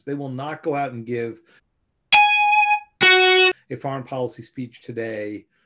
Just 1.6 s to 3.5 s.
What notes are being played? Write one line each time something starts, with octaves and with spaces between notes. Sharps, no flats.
G#5
F#4